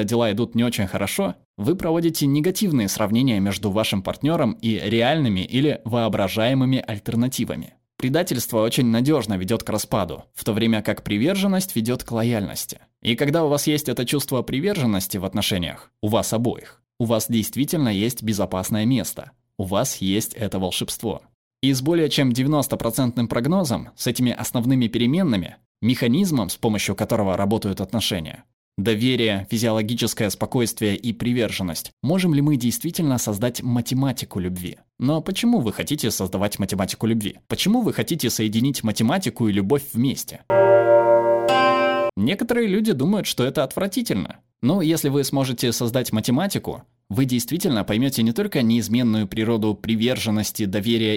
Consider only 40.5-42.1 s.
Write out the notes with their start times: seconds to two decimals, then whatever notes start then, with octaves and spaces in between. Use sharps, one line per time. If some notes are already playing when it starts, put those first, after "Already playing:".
Already playing: A#2 G3 A#3
41.48 C4